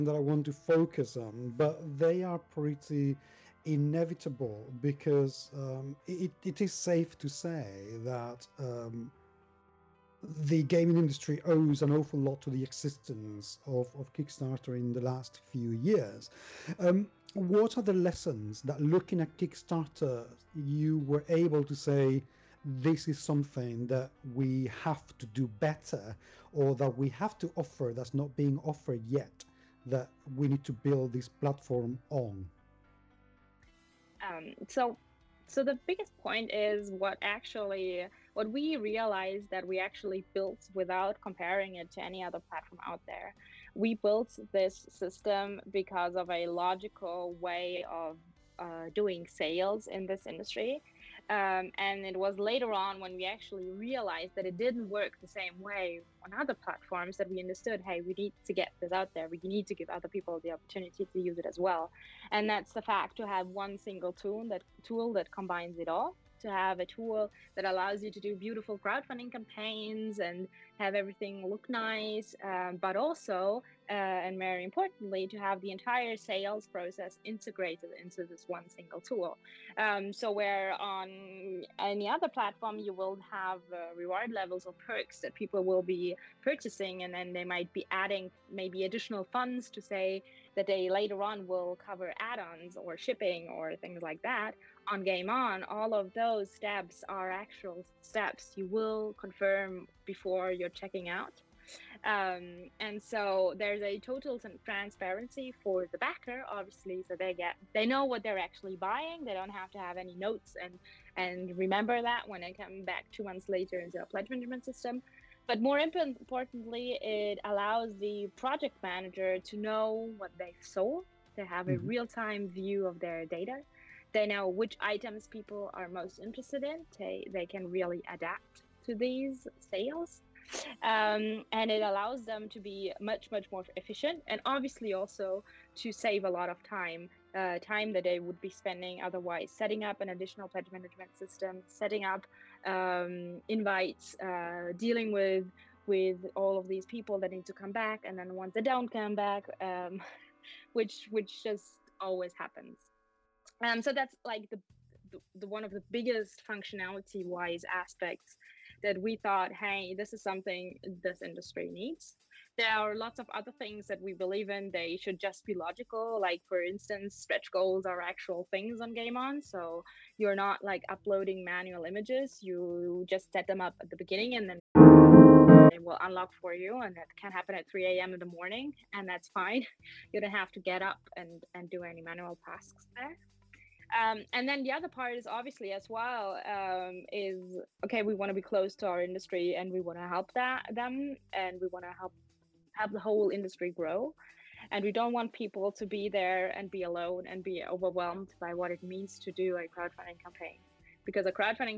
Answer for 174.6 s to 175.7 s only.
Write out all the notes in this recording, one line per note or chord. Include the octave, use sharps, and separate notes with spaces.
E2 D#3 A3 C4 D#4
E2 D#3 A3 C4 D#4
D#3 A3 C4 D#4